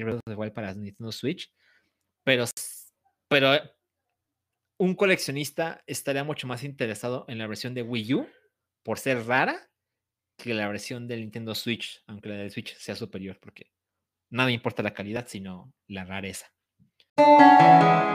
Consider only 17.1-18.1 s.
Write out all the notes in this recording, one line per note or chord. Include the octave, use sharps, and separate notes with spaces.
D4 D5
C#4 F#5
E3
G#3